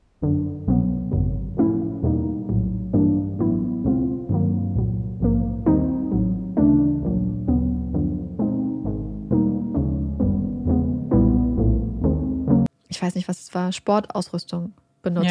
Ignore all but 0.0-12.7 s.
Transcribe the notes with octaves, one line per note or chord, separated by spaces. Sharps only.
G1 F#2 D3
C2 B2 F#3 B3
G#1 F#2 C#3 F#3
A2 F3 A3 C#4 E4
E2 B2 G3 A#3 D#4
A#1 A2 F#3
G2 E3 G3 A#3 D4
A1 A2 F#3 B3 E4
C#2 B2 G#3 C4 F4
G2 D#3 F#3 A#3
C2 A#2 F#3
A#1 G#2 F3 A#3
D#2 D#3 G3 C4 D#4
A1 A2 F#3
D2 C#3 E3 A3 D4
A#1 A#2 F#3
D2 C#3 F#3 B3
F#2 D3 F3
B2 G#3 C4 D#4
G#1 G#2 D#3 G#3
E2 B2 G3 A#3 D#4
D2 C#3 F3 G#3 C#4
G1 F#2 D#3 G3 B3
E2 C#3 F3 G#3 B3
B1 A#2 G3 B3 E4
A#1 A2 F3 A3
D#2 D#3 G#3 C4
C#3 F#3 A#3 C#4